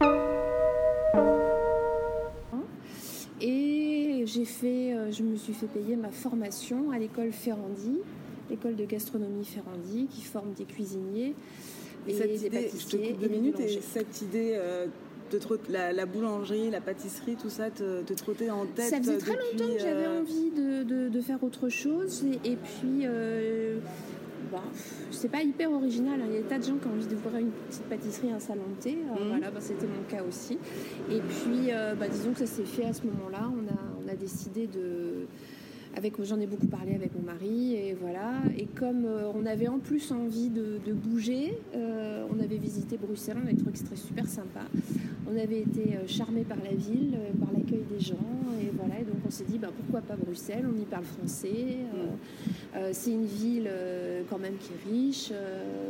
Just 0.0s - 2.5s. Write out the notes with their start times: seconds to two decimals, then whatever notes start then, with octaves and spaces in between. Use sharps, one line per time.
0.01 D4 B4 D#5 D#6
1.14 G#3 D4 A#4